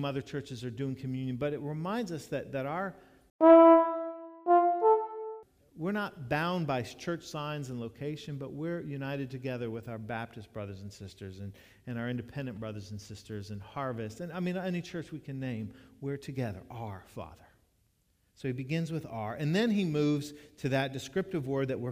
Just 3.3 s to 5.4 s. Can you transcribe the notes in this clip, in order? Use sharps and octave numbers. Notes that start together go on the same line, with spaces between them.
E4
F4
A4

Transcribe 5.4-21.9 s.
we're not bound by church signs and location, but we're united together with our Baptist brothers and sisters and, and our independent brothers and sisters and Harvest. And I mean, any church we can name, we're together, our Father. So he begins with our, and then he moves to that descriptive word that we're